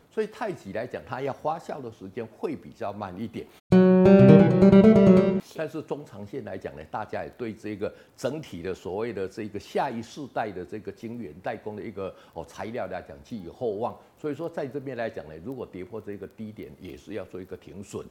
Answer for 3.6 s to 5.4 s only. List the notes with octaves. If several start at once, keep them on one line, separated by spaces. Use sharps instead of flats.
F#3
G3
C3
D#3
E3
F#3
G3
G3
A3
G3
F#3
G3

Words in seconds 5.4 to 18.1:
但是中长线来讲呢，大家也对这个整体的所谓的这个下一世代的这个晶圆代工的一个哦材料来讲寄予厚望。所以说在这边来讲呢，如果跌破这个低点，也是要做一个停损。